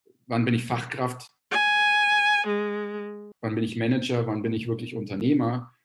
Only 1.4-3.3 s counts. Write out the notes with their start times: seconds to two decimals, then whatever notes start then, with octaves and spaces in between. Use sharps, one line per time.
1.52 G#5
2.47 G#3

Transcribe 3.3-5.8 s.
Wann bin ich Manager? Wann bin ich wirklich Unternehmer?